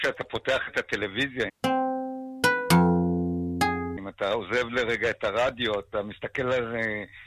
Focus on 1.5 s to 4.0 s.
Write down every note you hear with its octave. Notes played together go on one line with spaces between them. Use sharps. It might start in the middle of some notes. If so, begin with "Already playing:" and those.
C4
B4
F2
G#4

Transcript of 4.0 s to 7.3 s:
אם אתה עוזב לרגע את הרדיו, אתה מסתכל על אה,